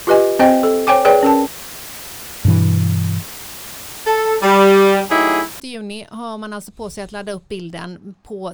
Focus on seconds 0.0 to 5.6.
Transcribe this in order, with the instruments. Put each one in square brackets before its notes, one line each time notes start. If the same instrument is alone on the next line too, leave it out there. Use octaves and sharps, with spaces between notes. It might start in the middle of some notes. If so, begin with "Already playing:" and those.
[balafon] F4 G4 B4 D#5 G#5
C4 C5 D#5 G5
A4
C5 C#5 G5 G#5 D6
G#4 B4 C#5 D5 G5
C#4 A#4 A5
[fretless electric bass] G2 B2 E3
[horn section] A4
G3
F#3 A3 D#4 E4 G4 G#4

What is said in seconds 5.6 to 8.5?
juni har man alltså på sig att ladda upp bilden på